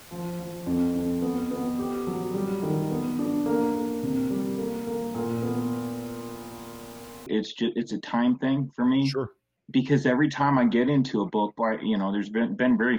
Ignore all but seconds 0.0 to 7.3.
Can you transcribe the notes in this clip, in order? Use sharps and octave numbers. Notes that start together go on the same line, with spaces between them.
F3
F3
F2
F2
B3
B3
G4
F#3
G3
D#3
B3
D4
A#3
A#3
C3
G3
A#3
A#3
A#2
B3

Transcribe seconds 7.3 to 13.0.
It's just it's a time thing for me Sure. because every time I get into a book, by you know, there's been been very